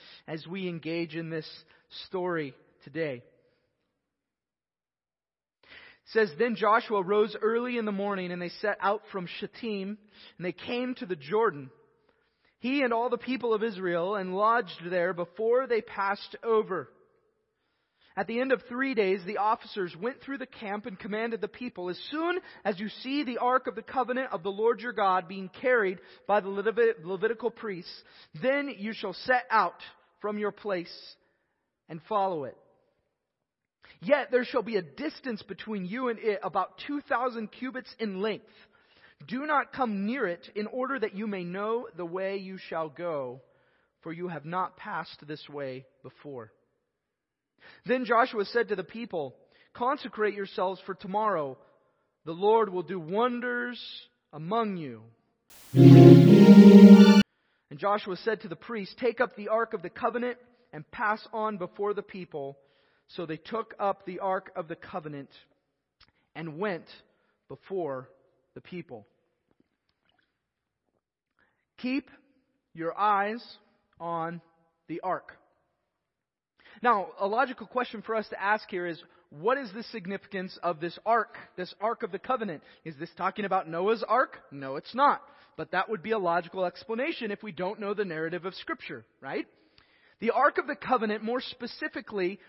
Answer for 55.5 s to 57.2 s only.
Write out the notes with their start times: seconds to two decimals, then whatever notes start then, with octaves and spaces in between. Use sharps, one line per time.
55.72 C3 E3 C#4 F4
56.22 G3 G#3 A#4
56.91 A5 D6 F6 F#6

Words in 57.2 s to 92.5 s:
And Joshua said to the priests, Take up the ark of the covenant and pass on before the people. So they took up the ark of the covenant and went before the people. Keep your eyes on the ark. Now, a logical question for us to ask here is, what is the significance of this ark, this ark of the covenant? Is this talking about Noah's ark? No, it's not. But that would be a logical explanation if we don't know the narrative of scripture, right? The Ark of the Covenant, more specifically,